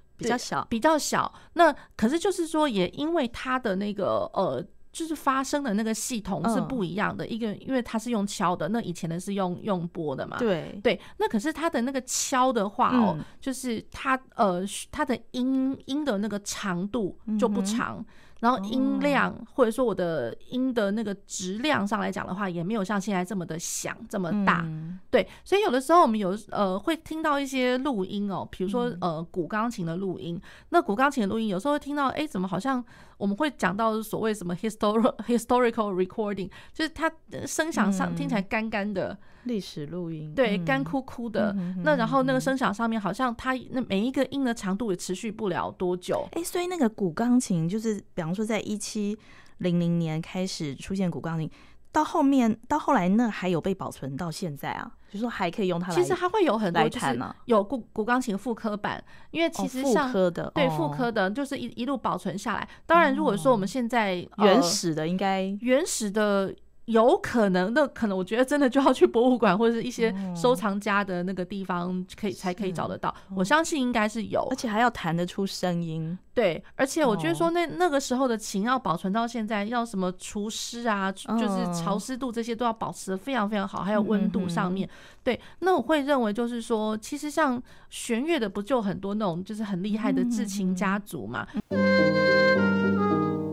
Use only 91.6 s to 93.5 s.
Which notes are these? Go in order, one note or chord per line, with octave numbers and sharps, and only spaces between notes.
G2 C5 D5
D#3
C5
G3
G2 A#4 C5
G2
G#4
D#3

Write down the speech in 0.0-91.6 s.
比较小，比较小。那可是就是说，也因为它的那个呃。就是发声的那个系统是不一样的，一个因为它是用敲的，那以前的是用用拨的嘛。对对，那可是它的那个敲的话哦，就是它呃它的音音的那个长度就不长。然后音量或者说我的音的那个质量上来讲的话，也没有像现在这么的响这么大，对，所以有的时候我们有呃会听到一些录音哦，比如说呃古钢琴的录音，那古钢琴的录音有时候会听到，哎，怎么好像 我们会讲到所谓什么 historical historical recording，就是它 声响上听起来干干的。历史录音，对，干枯枯的。那然后那个声响上面好像它那每一个音的长度也持续不了多久。哎，所以那个古钢琴就是，比方说在一七零零年开始出现古钢琴，到后面到后来那还有被保存到现在啊，就是说还可以用它来。其实它会有很多就是有古古钢琴复刻版，因为其实像复刻的，对复刻的，就是一一路保存下来。当然，如果说我们现在原始的应该原始的。有可能，那可能我觉得真的就要去博物馆或者是一些收藏家的那个地方，可以才可以找得到。我相信应该是有，而且还要弹得出声音。对，而且我觉得说那那个时候的琴要保存到现在，要什么除湿啊，就是潮湿度这些都要保持的非常非常好，还有温度上面。对，那我会认为就是说，其实像弦乐的不就很多那种就是很厉害的制琴家族嘛，